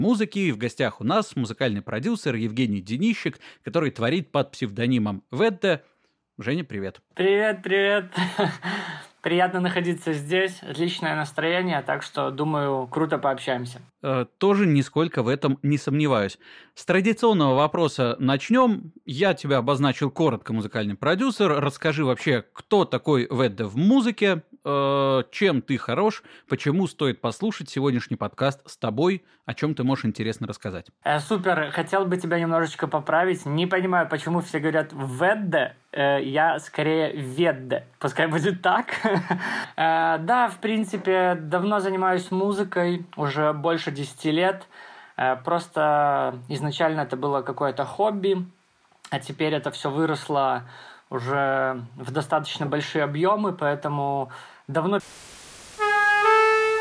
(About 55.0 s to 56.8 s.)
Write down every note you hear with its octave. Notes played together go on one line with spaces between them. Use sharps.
G#4
A4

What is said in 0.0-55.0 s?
музыки, и в гостях у нас музыкальный продюсер Евгений Денищик, который творит под псевдонимом Ведде Женя, привет. Привет, привет. Приятно находиться здесь, отличное настроение, так что, думаю, круто пообщаемся. Э, тоже нисколько в этом не сомневаюсь. С традиционного вопроса начнем. Я тебя обозначил коротко, музыкальный продюсер. Расскажи вообще, кто такой Ведда в музыке, э, чем ты хорош, почему стоит послушать сегодняшний подкаст с тобой, о чем ты можешь интересно рассказать. Э, супер, хотел бы тебя немножечко поправить. Не понимаю, почему все говорят Ведда, э, я скорее Ведда. Пускай будет так. Э, да, в принципе, давно занимаюсь музыкой, уже больше 10 лет. Э, просто изначально это было какое-то хобби, а теперь это все выросло уже в достаточно большие объемы, поэтому давно